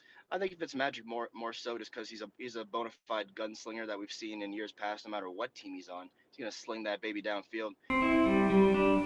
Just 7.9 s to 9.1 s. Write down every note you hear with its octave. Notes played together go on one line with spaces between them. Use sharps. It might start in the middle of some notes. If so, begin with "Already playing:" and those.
Already playing: C4
E4
G3
G3
D4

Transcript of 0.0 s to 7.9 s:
I think Fitzmagic more more so just because he's a he's a bona fide gunslinger that we've seen in years past. No matter what team he's on, he's gonna sling that baby downfield,